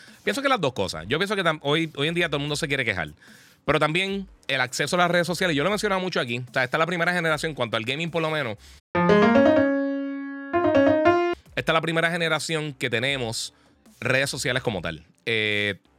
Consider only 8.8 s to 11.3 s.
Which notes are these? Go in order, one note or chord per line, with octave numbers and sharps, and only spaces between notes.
F3
G#3
A#3
C#4
D#4
C#4
F4
D#4
C#4
D#4
F4